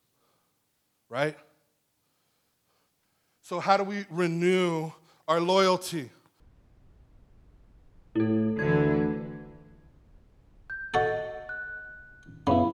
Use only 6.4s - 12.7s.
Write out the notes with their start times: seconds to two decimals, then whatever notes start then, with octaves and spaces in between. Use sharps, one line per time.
8.15 A2 E4 A4
8.59 D2 D3 E3 G#6
10.70 G6
10.94 F#4 A4 D#5 A6
11.49 F#6
12.47 F#2 C#3 B3 E4 F5 B5